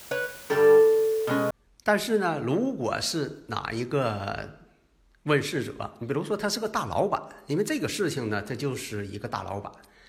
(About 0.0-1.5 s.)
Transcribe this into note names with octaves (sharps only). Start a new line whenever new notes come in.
B4 C#5
G2 D3 G3 A4
B2 G#3 C#4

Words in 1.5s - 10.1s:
但是呢，如果是哪一个问世者，你比如说他是个大老板，因为这个事情呢，他就是一个大老板，